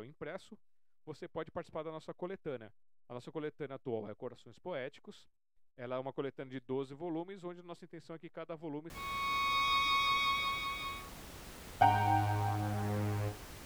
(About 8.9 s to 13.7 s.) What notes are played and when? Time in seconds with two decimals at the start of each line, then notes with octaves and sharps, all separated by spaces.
9.00 C#6 D#6
11.81 G#2 F#5 G5 A#5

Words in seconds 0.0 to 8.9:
impresso, você pode participar da nossa coletânea. A nossa coletânea atual é Corações Poéticos. Ela é uma coletânea de 12 volumes, onde a nossa intenção é que cada volume